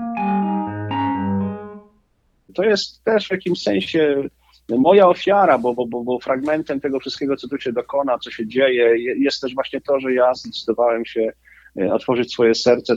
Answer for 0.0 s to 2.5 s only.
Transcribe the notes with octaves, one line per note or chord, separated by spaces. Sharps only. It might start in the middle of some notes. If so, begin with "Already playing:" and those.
Already playing: A#3
G3 G#5
D#4
G#2
C#4 A#5
G2
G#3